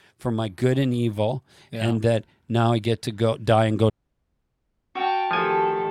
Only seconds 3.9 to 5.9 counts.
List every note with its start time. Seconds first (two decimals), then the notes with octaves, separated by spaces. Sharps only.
4.95 F#4 F5 G5 A5
5.31 D#3 F3 A3 G4 A4 G#5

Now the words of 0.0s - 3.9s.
for my good and evil, Yeah. and that now I get to go die and go